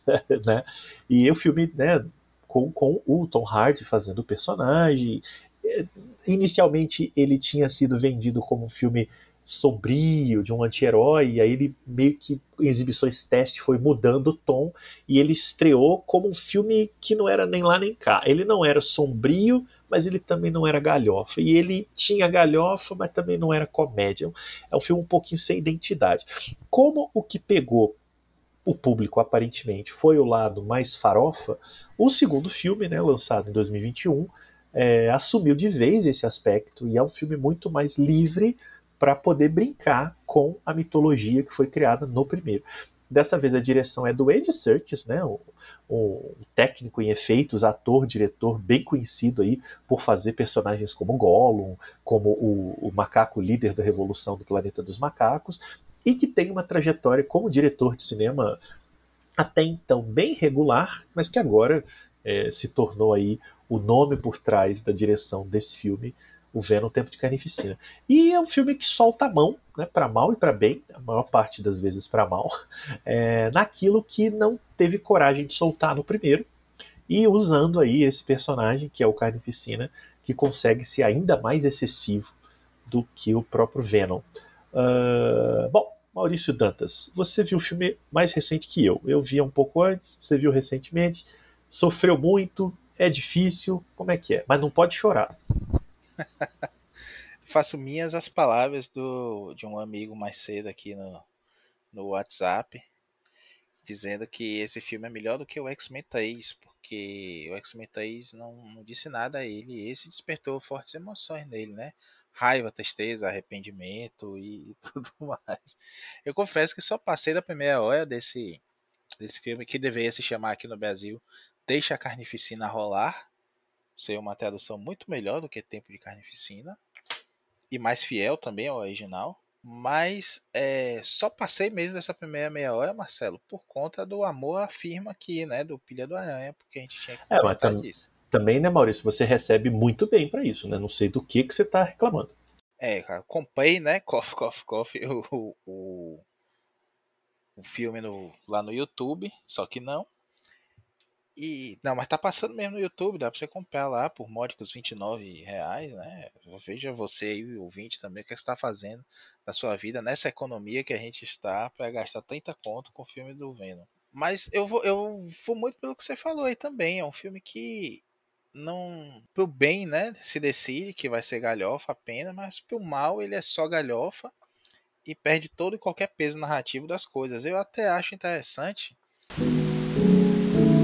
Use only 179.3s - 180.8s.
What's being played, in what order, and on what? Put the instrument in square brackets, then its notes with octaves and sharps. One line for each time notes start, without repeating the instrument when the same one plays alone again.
[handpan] D#3 G#3 B3 F#4
F#3 A3 C#4 G#4
D#3 A3 C#4 E4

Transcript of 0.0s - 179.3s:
né? E o filme, né, com, com o Tom Hardy fazendo o personagem. É, inicialmente ele tinha sido vendido como um filme sombrio, de um anti-herói, e aí ele meio que em exibições teste foi mudando o tom e ele estreou como um filme que não era nem lá nem cá. Ele não era sombrio, mas ele também não era galhofa. E ele tinha galhofa, mas também não era comédia. É um filme um pouquinho sem identidade. Como o que pegou o público aparentemente foi o lado mais farofa, o segundo filme, né, lançado em 2021, é, assumiu de vez esse aspecto e é um filme muito mais livre para poder brincar com a mitologia que foi criada no primeiro. Dessa vez a direção é do Ed Serkis, né, o técnico em efeitos, ator, diretor bem conhecido aí por fazer personagens como Gollum, como o, o macaco líder da revolução do planeta dos macacos, e que tem uma trajetória como diretor de cinema até então bem regular, mas que agora é, se tornou aí o nome por trás da direção desse filme, o Venom Tempo de Carnificina. E é um filme que solta a mão, né, para mal e para bem, a maior parte das vezes para mal, é, naquilo que não teve coragem de soltar no primeiro, e usando aí esse personagem, que é o Carnificina, que consegue ser ainda mais excessivo do que o próprio Venom. Uh, bom, Maurício Dantas, você viu o filme mais recente que eu. Eu vi um pouco antes, você viu recentemente. Sofreu muito, é difícil, como é que é? Mas não pode chorar. Faço minhas as palavras do, de um amigo mais cedo aqui no, no WhatsApp, dizendo que esse filme é melhor do que o X-Men 3, porque o X-Men 3 não, não disse nada a ele, e esse despertou fortes emoções nele, né? Raiva, tristeza, arrependimento e tudo mais. Eu confesso que só passei da primeira hora desse, desse filme, que deveria se chamar aqui no Brasil Deixa a Carnificina Rolar, ser uma tradução muito melhor do que Tempo de Carnificina, e mais fiel também ao original. Mas é, só passei mesmo dessa primeira meia hora, Marcelo, por conta do amor à firma aqui, né? Do Pilha do Aranha, porque a gente tinha que é, tam disso. Também, né, Maurício? Você recebe muito bem para isso, né? Não sei do que, que você tá reclamando. É, cara, comprei, né? Coffee, Coffee, Coffee, o, o, o filme no, lá no YouTube, só que não. E, não, mas tá passando mesmo no YouTube, dá pra você comprar lá por módicos 29 reais, né? Veja você o ouvinte também o que você está fazendo na sua vida nessa economia que a gente está para gastar 30 conto com o filme do Venom. Mas eu vou, eu vou muito pelo que você falou aí também. É um filme que não. Pro bem, né? Se decide que vai ser galhofa apenas, mas pro mal ele é só galhofa e perde todo e qualquer peso narrativo das coisas. Eu até acho interessante